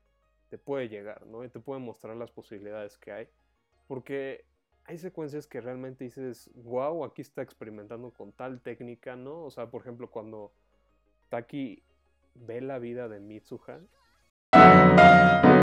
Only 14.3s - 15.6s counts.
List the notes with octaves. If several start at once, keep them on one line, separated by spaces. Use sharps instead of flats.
F2 D3 F#3 B3 D#4 E5 F#5
D#5 F5
D3 F#3 B3 D#4